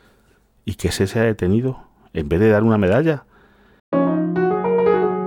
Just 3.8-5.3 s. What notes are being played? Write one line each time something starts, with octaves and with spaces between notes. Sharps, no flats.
F3 C#4
D#4
F#4
F#3 G#4
A#4
A#4
G#4
F#4
F#3 G#4